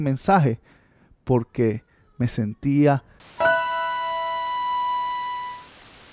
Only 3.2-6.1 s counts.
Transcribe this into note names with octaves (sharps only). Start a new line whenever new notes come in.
E5 B5 F#6